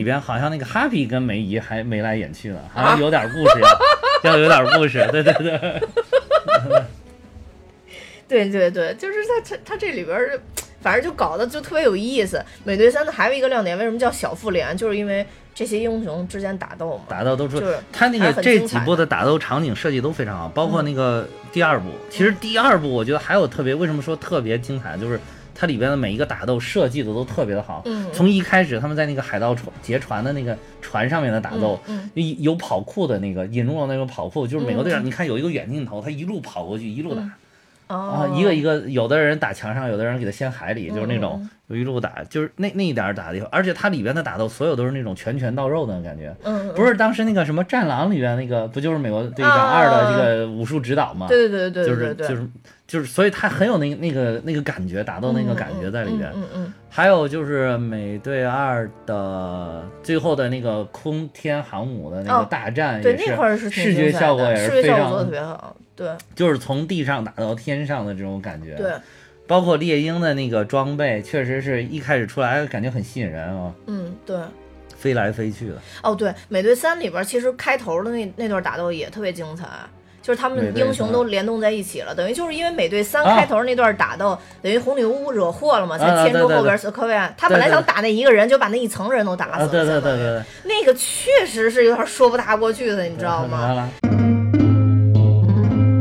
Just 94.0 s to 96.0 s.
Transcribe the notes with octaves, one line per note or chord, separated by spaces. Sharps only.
G#2 A#3
G#3
A#3
D4
G#2 C4
G#2
F3
G3
G#3
A#3
G#2 C4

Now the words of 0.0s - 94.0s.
里边好像那个哈皮跟梅姨还眉来眼去的，好啊。像有点故事要， 要有点故事，对对对，对对对，就是他他他这里边儿，反正就搞得就特别有意思。美队三的还有一个亮点，为什么叫小复联？就是因为这些英雄之间打斗嘛。打斗都出就是他那个这几部的打斗场景设计都非常好，包括那个第二部。其嗯实第二部我觉得还有特别，为什么说特别精彩，就是它里边的每一个打斗设计的都特别的好。嗯从一开始他们在那个海盗船劫船的那个船上面的打斗，嗯有有跑酷的那个引入了那个跑酷，就是美国队长，嗯你看有一个远镜头，他一路跑过去，一路打。哦。啊，一个一个，有的人打墙上，有的人给他掀海里，就是那种嗯有一路打，就是那那一点儿打的，而且它里边的打斗，所有都是那种拳拳到肉的感觉。嗯，不是当时那个什么《战狼》里边那个，不就是美国队长二的这个武术指导吗？对对对对就对对对，是就是就是，所以他很有那个那个那个感觉，打斗那个感觉在里边。嗯嗯还有就是美队二的最后的那个空天航母的那哦个大战，对也那块儿是视觉效果也是非视觉效果做的特常，别好。对就是从地上打到天上的这种感觉。对，包括猎鹰的那个装备，确实是一开始出来感觉很吸引人啊，嗯对。飞来飞去的。哦，对，《美队三》里边其实开头的那那段打斗也特别精彩，就是他们英雄都联动在一起了，等于就是因为《美队三》啊。开头那段打斗，等于红女巫惹祸了嘛，才牵出后边斯科维亚。他本来想打那一个人，就把那一层人都打死啊，了。对对对对对，那个确实是有点说不大过去的，你知道吗？